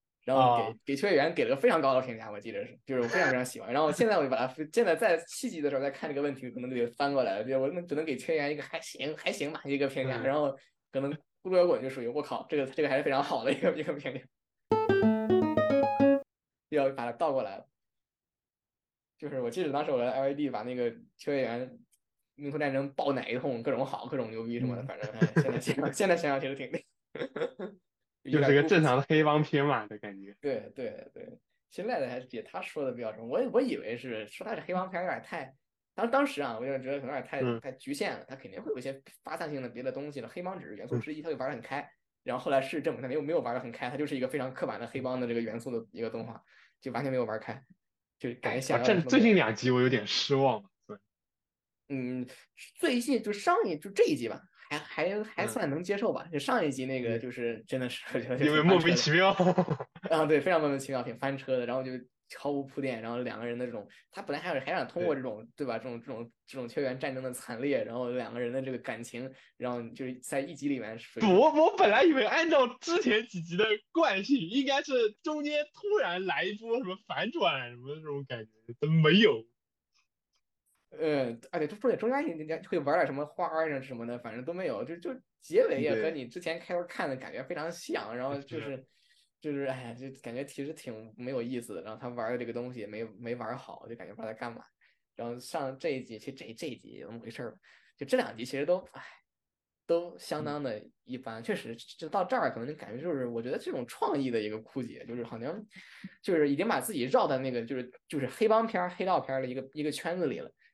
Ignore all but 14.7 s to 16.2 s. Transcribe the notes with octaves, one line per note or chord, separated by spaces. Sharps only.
A4
G4
A3
F#4
D#4
D#5
C#4
G#5
C#4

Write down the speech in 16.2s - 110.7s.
要把它倒过来了。就是我记得当时我在 LED 把那个秋叶原 民族战争爆奶一通，各种好，各种牛逼什么的，嗯反正哎，现在想想现在想想其实挺就是个正常的黑帮片嘛的感觉。对对对，现在的还是也他说的比较什么，我我以为是说他是黑帮片有点太，当当时啊，我就觉得可能有点太嗯太局限了，他肯定会有一些发散性的别的东西了，黑帮只是元素之一，他就玩的很开。然后后来事实证明他没有没有玩的很开，他就是一个非常刻板的黑帮的这个元素的一个动画，就完全没有玩开，就感觉想最近两集我有点失望了。对嗯，最近就上一就这一集吧，还还还嗯算能接受吧。就上一集那个嗯就是真的是我觉得因为莫名其妙。啊，对，非常莫名其妙，挺翻车的，然后就毫无铺垫，然后两个人的这种，他本来还想还想通过这种，对吧？这种这种这种球员战争的惨烈，然后两个人的这个感情，然后就是在一集里面我我本来以为按照之前几集的惯性，应该是中间突然来一波什么反转什么这种感觉，怎么没有？呃，而且中间中间人家会玩点什么花儿啊什么的，反正都没有，就就结尾也和你之前开头看的感觉非常像，然后就是就是哎呀，就感觉其实挺没有意思的。然后他玩的这个东西也没没玩好，就感觉不知道在干嘛。然后上这一集，其实这这一集怎么回事？就这两集其实都哎都相当的一般，确实就到这儿可能就感觉就是我觉得这种创意的一个枯竭，就是好像就是已经把自己绕在那个就是就是黑帮片、黑道片的一个一个圈子里了。